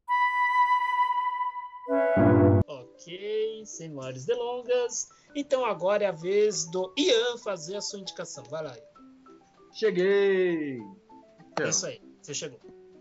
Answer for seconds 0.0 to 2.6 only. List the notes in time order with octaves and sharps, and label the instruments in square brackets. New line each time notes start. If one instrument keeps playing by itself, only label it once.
[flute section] B5
C#4 B4 E5
[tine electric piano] G2 A#2